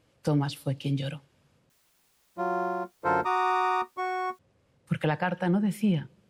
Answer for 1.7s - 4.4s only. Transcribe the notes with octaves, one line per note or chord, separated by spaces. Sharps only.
F#3 F4
F#2 D3 F4 A4 A#4 C5
F#4 A#5 D6 D#6
F#4 C#6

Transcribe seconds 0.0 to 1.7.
Thomas fue quien lloró.